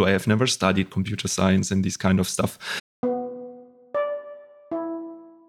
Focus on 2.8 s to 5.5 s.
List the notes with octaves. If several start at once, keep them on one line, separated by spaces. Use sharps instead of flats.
B3
D5
E4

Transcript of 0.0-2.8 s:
I have never studied computer science and this kind of stuff,